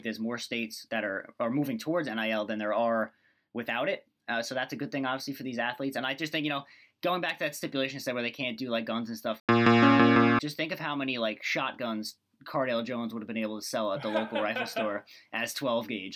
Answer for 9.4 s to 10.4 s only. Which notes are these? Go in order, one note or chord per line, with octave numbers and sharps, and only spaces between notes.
A#2
A#2
C#4
A#2
A#2